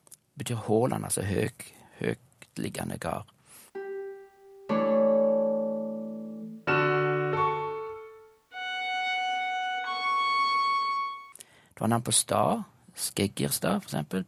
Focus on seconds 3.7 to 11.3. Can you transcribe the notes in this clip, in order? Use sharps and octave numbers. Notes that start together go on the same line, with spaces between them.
G4
E3 A3 D4 A4 C#5 D5
D3 F#4 F6 E7
A4 C#6
F#5
C#6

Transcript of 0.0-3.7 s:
betyr Haaland, altså høg, høytliggende gard.